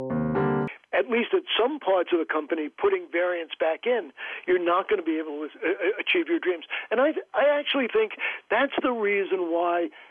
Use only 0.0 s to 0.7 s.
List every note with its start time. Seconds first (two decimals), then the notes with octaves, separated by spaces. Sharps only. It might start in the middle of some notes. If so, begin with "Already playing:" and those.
Already playing: C3
0.10 D#2
0.35 D3 G3 A#3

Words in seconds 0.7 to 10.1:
at least at some parts of the company putting variance back in you're not going to be able to uh, uh, achieve your dreams and i i actually think that's the reason why